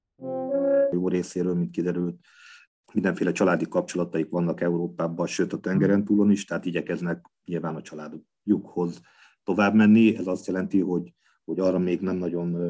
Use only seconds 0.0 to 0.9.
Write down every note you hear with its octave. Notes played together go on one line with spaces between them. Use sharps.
C3 F3 C4
F3 C4 C#4 C#5